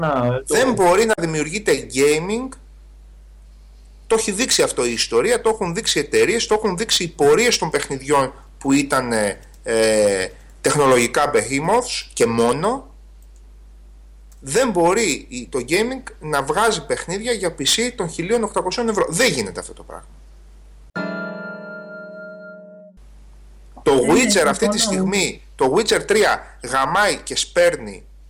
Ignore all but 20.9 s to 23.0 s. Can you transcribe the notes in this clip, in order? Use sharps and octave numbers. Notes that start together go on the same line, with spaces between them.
E3 F#3 G#3 A3 D4 D#5 F6 A6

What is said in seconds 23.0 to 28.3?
Το Ναι, Witcher αυτή τη συμφωνώ. στιγμή, το Witcher 3 γαμάει και σπέρνει